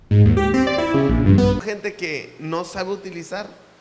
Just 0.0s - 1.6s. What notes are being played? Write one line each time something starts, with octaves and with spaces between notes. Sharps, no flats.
G#2
D#2
G4
C4
D5
E4
C#3
A#1
G2
B3